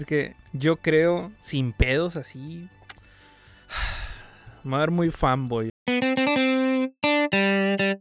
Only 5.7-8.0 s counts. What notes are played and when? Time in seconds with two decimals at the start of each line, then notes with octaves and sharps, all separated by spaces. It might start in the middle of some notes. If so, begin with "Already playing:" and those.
5.88 B3
6.02 C4
6.17 C4
6.27 D4
6.36 C4
7.04 D4
7.33 G3
7.79 G3